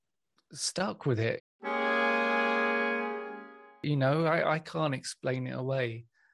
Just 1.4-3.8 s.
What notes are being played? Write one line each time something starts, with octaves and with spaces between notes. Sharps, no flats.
G#3 A#3 C#4 G4 G#4